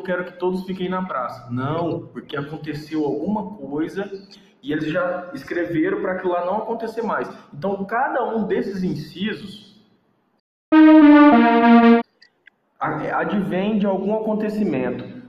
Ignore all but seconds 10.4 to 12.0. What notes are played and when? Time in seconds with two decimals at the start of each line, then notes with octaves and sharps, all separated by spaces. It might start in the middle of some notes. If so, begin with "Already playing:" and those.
10.72 D#4
11.02 D4
11.32 A#3
11.62 A#3
11.82 A#3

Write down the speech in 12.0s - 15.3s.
advém de algum acontecimento.